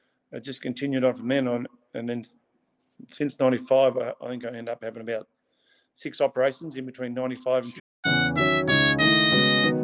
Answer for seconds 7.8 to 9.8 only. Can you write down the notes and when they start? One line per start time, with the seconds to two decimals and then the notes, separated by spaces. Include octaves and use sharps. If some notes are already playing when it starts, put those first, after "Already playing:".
8.05 E2 C#3 E3 F#5
8.36 D#3 F#3 C#4 E5
8.68 C#2 C#3 G#3 D#4 C#5
9.00 D#3 A3 E4 D#5
9.31 C#3 G#3 B3 F#4
9.63 D#3 F#3 B3 D#4